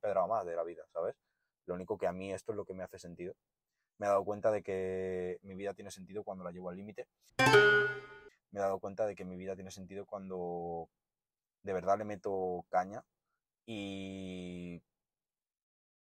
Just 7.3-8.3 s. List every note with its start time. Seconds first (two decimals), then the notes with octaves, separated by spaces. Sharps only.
7.39 C4
7.46 A4
7.53 G#3